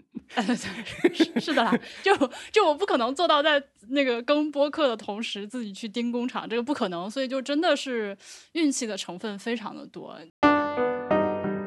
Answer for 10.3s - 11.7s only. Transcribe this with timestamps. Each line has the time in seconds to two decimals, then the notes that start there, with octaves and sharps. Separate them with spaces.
10.43 D4
10.77 B3
11.10 G3 D#4
11.44 G3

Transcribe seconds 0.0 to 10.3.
是是的啦，就就我不可能做到在那个更播客的同时自己去盯工厂，这个不可能，所以就真的是运气的成分非常的多。